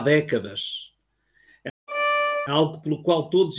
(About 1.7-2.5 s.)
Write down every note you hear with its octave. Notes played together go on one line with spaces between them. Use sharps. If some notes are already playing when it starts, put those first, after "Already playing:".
D5